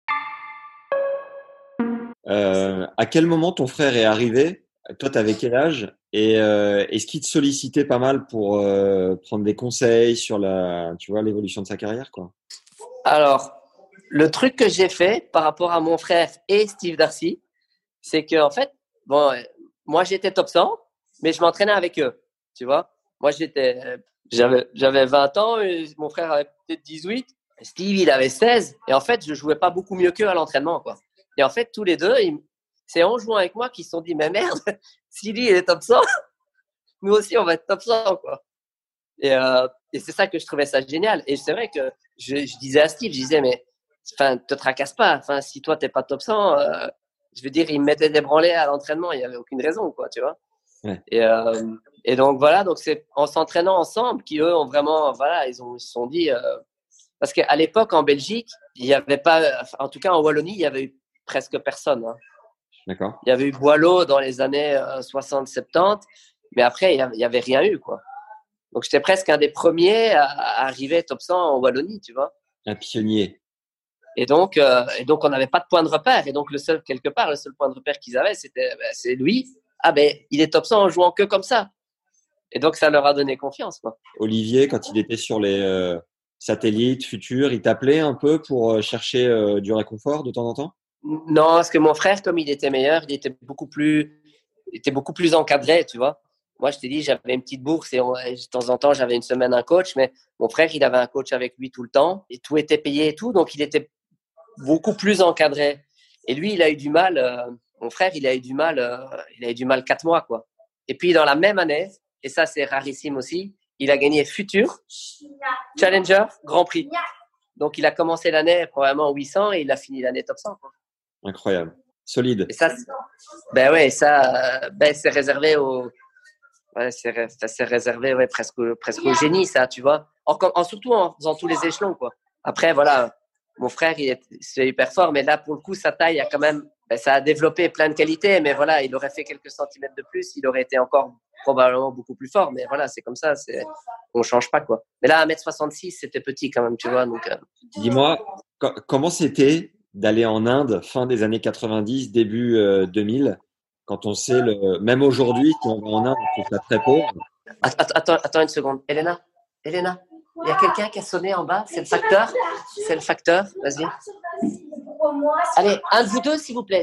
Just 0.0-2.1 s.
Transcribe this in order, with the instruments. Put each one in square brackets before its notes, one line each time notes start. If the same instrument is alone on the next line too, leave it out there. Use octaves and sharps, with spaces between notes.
[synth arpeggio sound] A5 C7 [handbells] D6 D7
[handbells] C#5
[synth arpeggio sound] A#3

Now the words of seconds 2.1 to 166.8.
Euh, à quel moment ton frère est arrivé? Toi, tu avais quel âge? Et euh, est-ce qu'il te sollicitait pas mal pour euh, prendre des conseils sur la, tu vois, l'évolution de sa carrière, quoi? Alors, le truc que j'ai fait par rapport à mon frère et Steve Darcy, c'est que en fait, bon, moi j'étais top 100, mais je m'entraînais avec eux, tu vois? Moi j'étais, j'avais, j'avais 20 ans, et mon frère avait peut-être 18. Steve, il avait 16. Et en fait, je jouais pas beaucoup mieux qu'eux à l'entraînement, quoi. Et en fait, tous les deux, c'est en jouant avec moi qu'ils se sont dit, mais merde, si lui, il est top 100, nous aussi, on va être top 100, quoi. Et, euh, et c'est ça que je trouvais ça génial. Et c'est vrai que je, je, disais à Steve, je disais, mais enfin, te tracasse pas. Enfin, si toi, t'es pas top 100, euh, je veux dire, il me mettait des branlés à l'entraînement, il n'y avait aucune raison, quoi, tu vois. Ouais. Et, euh, et donc, voilà, donc c'est en s'entraînant ensemble qu'eux ont vraiment, voilà, ils ont, ils se sont dit, parce qu'à l'époque, en Belgique, il n'y avait pas, en tout cas en Wallonie, il y avait eu presque personne. Hein. D'accord. Il y avait eu Boileau dans les années 60-70, mais après, il n'y avait rien eu, quoi. Donc, j'étais presque un des premiers à, arriver top 100 en Wallonie, tu vois. Un pionnier. Et donc, euh, et donc on n'avait pas de point de repère. Et donc, le seul, quelque part, le seul point de repère qu'ils avaient, c'était ben, c'est lui. Ah ben, il est top 100 en jouant que comme ça. Et donc, ça leur a donné confiance. Quoi. Olivier, quand il était sur les euh, satellites futurs, il t'appelait un peu pour euh, chercher euh, du réconfort de temps en temps? Non, parce que mon frère, comme il était meilleur, il était beaucoup plus, était beaucoup plus encadré, tu vois. Moi, je t'ai dit, j'avais une petite bourse et de temps en temps, j'avais une semaine un coach, mais mon frère, il avait un coach avec lui tout le temps et tout était payé et tout, donc il était beaucoup plus encadré. Et lui, il a eu du mal, euh, mon frère, il a eu du mal, il a eu du mal quatre mois, quoi. Et puis, dans la même année, et ça, c'est rarissime aussi, il a gagné Futur, Challenger, Grand Prix. Donc, il a commencé l'année probablement 800 et il a fini l'année top 1, quoi. Incroyable. Solide. Et ça, ben ouais, ça, ben c'est réservé aux, ouais, c'est réservé ouais, presque, presque au génie, ça, tu vois. En, en, surtout en faisant tous les échelons, quoi. Après, voilà, mon frère, il est, c'est hyper fort, mais là, pour le coup, sa taille a quand même, ben, ça a développé plein de qualités, mais voilà, il aurait fait quelques centimètres de plus, il aurait été encore probablement beaucoup plus fort, mais voilà, c'est comme ça, c'est, on change pas, quoi. Mais là, 1m66, c'était petit quand même, tu vois, donc. Euh... Dis-moi, comment c'était d'aller en Inde fin des années 90, début euh, 2000 quand on sait le, même aujourd'hui, si on va en Inde, on trouve ça très pauvre? Attends, attends une seconde. Elena, Elena, il y a quelqu'un qui a sonné en bas? C'est le facteur? C'est le facteur? Vas-y. Allez, un de vous deux, s'il vous plaît.